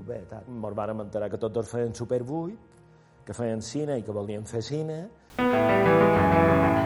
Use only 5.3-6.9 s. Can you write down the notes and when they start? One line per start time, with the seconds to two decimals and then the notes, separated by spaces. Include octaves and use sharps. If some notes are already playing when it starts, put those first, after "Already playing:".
5.39 B3
5.53 A2
5.69 G3
5.86 E3
6.01 G#3
6.16 F#2
6.32 E3
6.48 C#3
6.63 A2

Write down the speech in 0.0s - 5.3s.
Bé, tal. Ens vàrem enterar que tots dos feien Super 8, que feien cine i que volien fer cine,